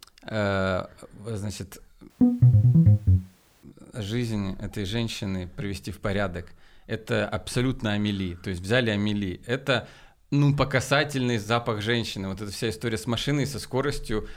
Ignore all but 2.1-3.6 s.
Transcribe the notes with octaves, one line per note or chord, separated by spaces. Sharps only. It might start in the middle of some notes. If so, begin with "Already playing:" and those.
B3
B2
G#2
B2
E3
G#2
F#2